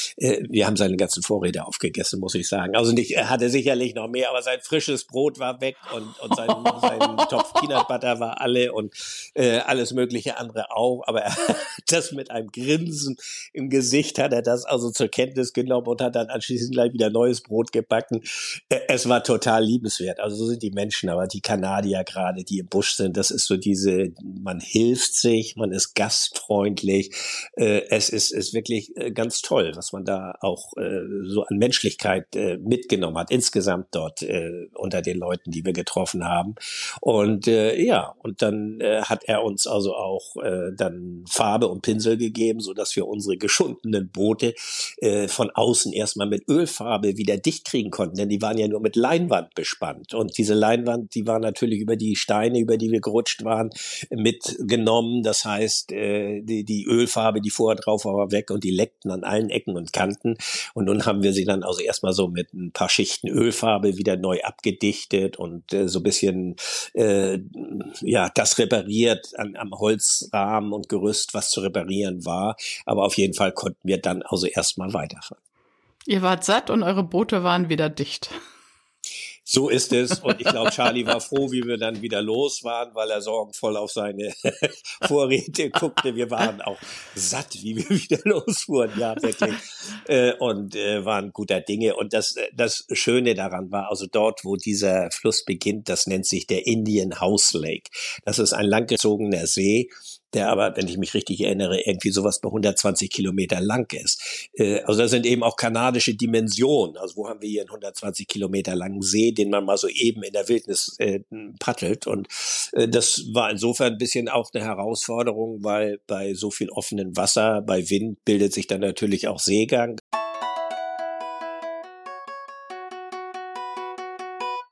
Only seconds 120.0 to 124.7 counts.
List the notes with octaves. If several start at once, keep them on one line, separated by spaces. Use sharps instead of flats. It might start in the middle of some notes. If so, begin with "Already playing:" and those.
E4 A5 C#6
C#5
F#5 B5
E4
F#5
E4
E4
B4
E4
E4
F#4
C#5
C#5
C#5
F#4
F#4
F#4
F#4
B4
F#4
F#4
F#4
B4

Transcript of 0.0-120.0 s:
äh, wir haben seine ganzen Vorräte aufgegessen, muss ich sagen. Also nicht, er hatte sicherlich noch mehr, aber sein frisches Brot war weg und, und sein, sein Topf Peanut Butter war alle und äh, alles mögliche andere auch. Aber er hat das mit einem Grinsen im Gesicht hat er das also zur Kenntnis genommen und hat dann anschließend gleich wieder neues Brot gebacken. Äh, es war total liebenswert. Also so sind die Menschen, aber die Kanadier gerade, die im Busch sind, das ist so diese, man hilft sich, man ist gastfreundlich. Äh, es ist, ist wirklich äh, ganz toll, was man da auch äh, so an Menschlichkeit äh, mitgenommen hat, insgesamt dort äh, unter den Leuten, die wir getroffen haben. Und äh, ja, und dann äh, hat er uns also auch äh, dann Farbe und Pinsel gegeben, so dass wir unsere geschundenen Boote äh, von außen erstmal mit Ölfarbe wieder dicht kriegen konnten, denn die waren ja nur mit Leinwand bespannt. Und diese Leinwand, die war natürlich über die Steine, über die wir gerutscht waren, mitgenommen. Das heißt, äh, die, die Ölfarbe, die vorher drauf war, war weg und die leckten an allen Ecken und Kanten. Und nun haben wir sie dann also erstmal so mit ein paar Schichten Ölfarbe wieder neu abgedichtet und äh, so ein bisschen äh, ja das repariert an, am Holzrahmen und Gerüst, was zu reparieren war. Aber auf jeden Fall konnten wir dann also erstmal weiterfahren. Ihr wart satt und eure Boote waren wieder dicht. So ist es. Und ich glaube, Charlie war froh, wie wir dann wieder los waren, weil er sorgenvoll auf seine Vorräte guckte. Wir waren auch satt, wie wir wieder losfuhren. Ja, wirklich. Äh, und äh, waren guter Dinge. Und das, das Schöne daran war, also dort, wo dieser Fluss beginnt, das nennt sich der Indian House Lake. Das ist ein langgezogener See der aber, wenn ich mich richtig erinnere, irgendwie sowas bei 120 Kilometer lang ist. Äh, also da sind eben auch kanadische Dimensionen. Also wo haben wir hier einen 120 Kilometer langen See, den man mal so eben in der Wildnis äh, paddelt. Und äh, das war insofern ein bisschen auch eine Herausforderung, weil bei so viel offenem Wasser, bei Wind bildet sich dann natürlich auch Seegang.